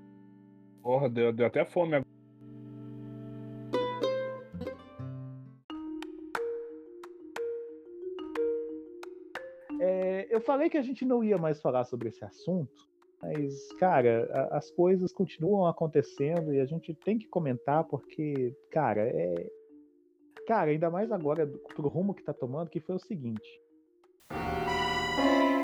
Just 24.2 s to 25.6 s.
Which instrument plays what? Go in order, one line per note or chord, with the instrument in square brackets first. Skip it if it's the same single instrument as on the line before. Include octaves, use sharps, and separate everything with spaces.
[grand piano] E1 D#2 [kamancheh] F#4 G4
[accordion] B5
[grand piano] C4 D5 D#5 [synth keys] C#4 [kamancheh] E4 F4